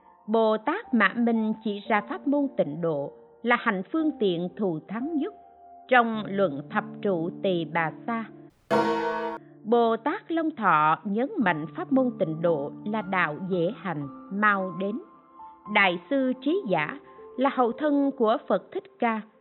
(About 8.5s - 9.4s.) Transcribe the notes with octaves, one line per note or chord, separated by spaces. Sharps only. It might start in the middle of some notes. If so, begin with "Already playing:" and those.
E3 A3 A#4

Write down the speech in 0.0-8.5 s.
bồ tát mã minh chỉ ra pháp môn tịnh độ là hành phương tiện thù thắng nhất. Trong luận thập trụ tỳ bà sa,